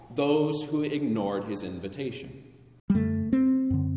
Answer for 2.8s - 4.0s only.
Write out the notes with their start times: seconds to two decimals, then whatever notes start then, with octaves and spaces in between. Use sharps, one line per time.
2.90 G3
2.94 F#2 D3 A3
3.33 C4
3.70 F#2 D3